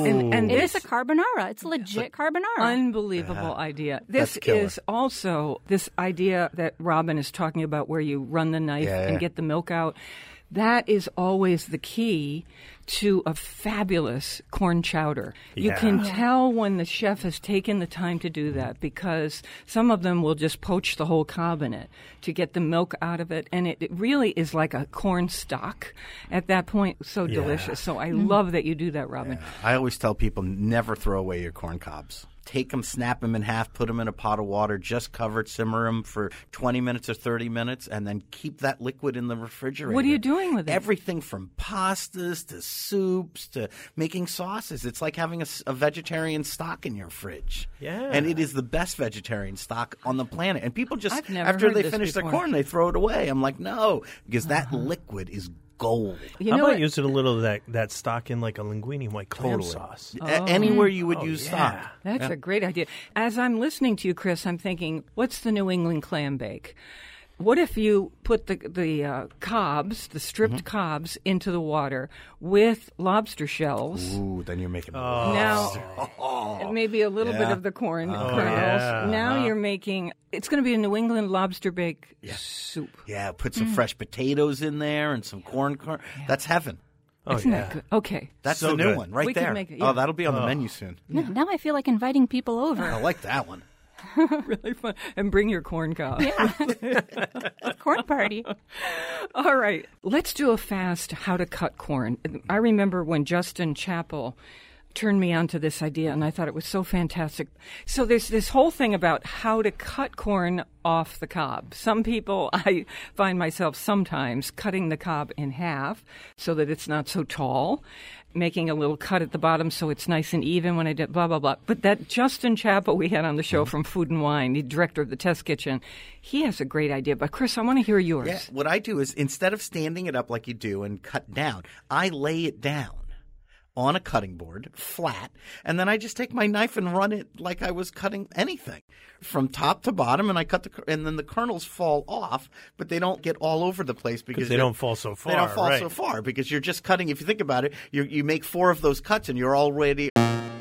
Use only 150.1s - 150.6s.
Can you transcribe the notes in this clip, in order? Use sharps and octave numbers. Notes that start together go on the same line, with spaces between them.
A#2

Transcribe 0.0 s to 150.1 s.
And, and It this is a carbonara. It's legit carbonara. unbelievable idea. This is also this idea that Robin is talking about where you run the knife Yeah, and get the milk out. That is always the key to a fabulous corn chowder. You can tell when the chef has taken the time to do that because some of them will just poach the whole cob in it to get the milk out of it. And it, it really is like a corn stock at that point. So delicious. So I mm-hmm. love that you do that, Robin. I always tell people never throw away your corn cobs. Take them, snap them in half, put them in a pot of water, just cover it, simmer them for 20 minutes or 30 minutes, and then keep that liquid in the refrigerator. What are you doing with it? Everything from pastas to soups to making sauces. It's like having a vegetarian stock in your fridge. Yeah. And it is the best vegetarian stock on the planet. And people just, after they finish their corn, they throw it away. I'm like, no, because that uh-huh. liquid is gold. You How know about what? using a little of that, that stock in like a linguine white clam Totally. sauce? A- Anywhere you would Oh, use yeah. stock. That's a great idea. As I'm listening to you, Chris, I'm thinking, what's the New England clam bake? What if you put the the uh, cobs, the stripped Mm-hmm. cobs, into the water with lobster shells? Ooh, then you're making Now, and maybe a little bit of the corn Oh, kernels. yeah. Now you're making. It's going to be a New England lobster bake soup. Yeah, put some fresh potatoes in there and some corn. corn. That's heaven. Oh, Isn't yeah. that good? Okay. That's So the new good. one right We could there. make it, yeah. Oh, that'll be on the menu soon. Now, now I feel like inviting people over. I like that one. really fun. And bring your corn cob. Yeah. Corn party. All right, let's do a fast how to cut corn. I remember when Justin Chapple turned me onto this idea and I thought it was so fantastic. So there's this whole thing about how to cut corn off the cob. Some people, I find myself sometimes cutting the cob in half so that it's not so tall, making a little cut at the bottom so it's nice and even when I did blah, blah, blah. But that Justin Chapple we had on the show mm-hmm. from Food and Wine, the director of the test kitchen, he has a great idea. But Chris, I want to hear yours. Yeah, what I do is instead of standing it up like you do and cut down, I lay it down on a cutting board, flat, and then I just take my knife and run it like I was cutting anything from top to bottom, and I cut the and then the kernels fall off, but they don't get all over the place because they don't fall so far. They don't fall right. so far because you're just cutting. If you think about it, you you make four of those cuts and you're already